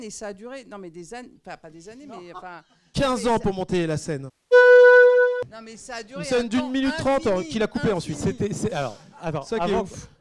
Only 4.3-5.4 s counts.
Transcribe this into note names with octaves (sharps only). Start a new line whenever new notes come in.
B4